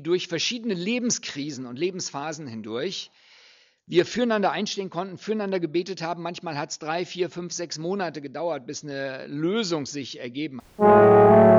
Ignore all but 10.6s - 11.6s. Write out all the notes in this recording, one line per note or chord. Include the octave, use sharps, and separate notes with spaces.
A2 F#3 G#3 G#4
A3